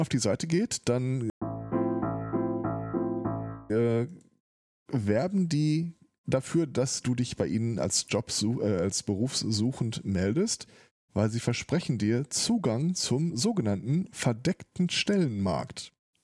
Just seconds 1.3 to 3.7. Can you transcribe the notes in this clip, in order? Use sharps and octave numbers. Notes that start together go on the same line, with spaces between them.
A1
A2 F3 C4
A1
A2 F3 C4
A1
A2 F3 C4
A1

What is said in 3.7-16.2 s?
äh, werben die dafür, dass du dich bei ihnen als Job äh, als berufssuchend meldest, weil sie versprechen dir Zugang zum sogenannten verdeckten Stellenmarkt.